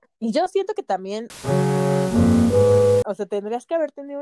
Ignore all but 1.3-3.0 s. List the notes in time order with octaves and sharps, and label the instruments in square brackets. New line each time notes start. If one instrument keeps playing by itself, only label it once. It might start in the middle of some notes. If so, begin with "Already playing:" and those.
[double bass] C#3 F#3
[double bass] G1 F2 [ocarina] A#3
[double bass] G#2 [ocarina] B4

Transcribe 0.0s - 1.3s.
Y yo siento que también,